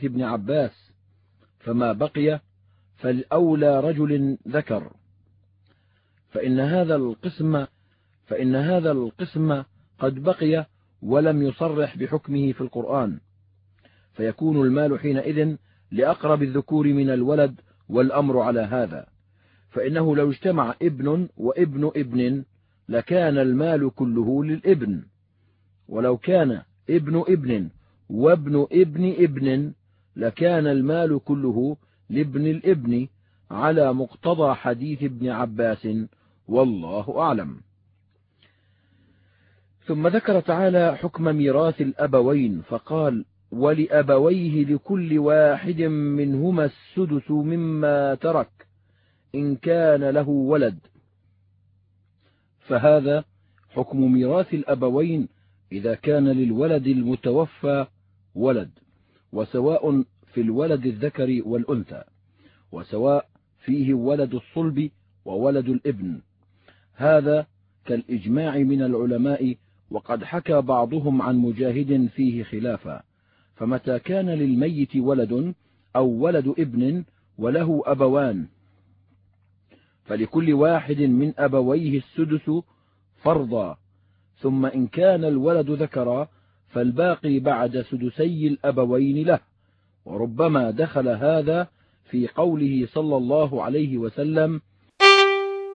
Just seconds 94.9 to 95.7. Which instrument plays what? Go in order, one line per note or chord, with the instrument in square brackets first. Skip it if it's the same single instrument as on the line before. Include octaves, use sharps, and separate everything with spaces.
[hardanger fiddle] G4